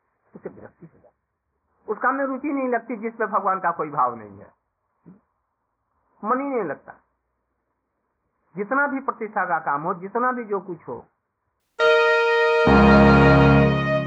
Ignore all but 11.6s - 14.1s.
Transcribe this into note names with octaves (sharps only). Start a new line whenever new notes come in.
A#4 D#5
C#2 C#3 F3 G#3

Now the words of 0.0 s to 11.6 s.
उसे विरक्ति हो जाती उस काम में रुचि नहीं लगती जिसमें भगवान का कोई भाव नहीं है। मन ही नहीं लगता। जितना भी प्रतिष्ठा का काम हो जितना भी जो कुछ हो